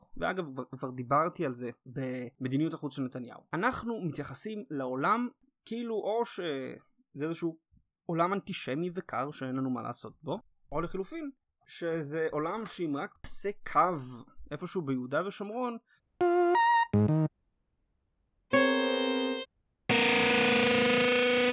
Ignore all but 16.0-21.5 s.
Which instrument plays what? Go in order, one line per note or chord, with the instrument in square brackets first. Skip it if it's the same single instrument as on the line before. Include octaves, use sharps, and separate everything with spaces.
[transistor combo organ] F4
A#5
G#2
D#3
[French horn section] B3 G#4 A#4 [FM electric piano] C4 [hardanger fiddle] C5 [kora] C#5
[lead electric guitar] B3 A#4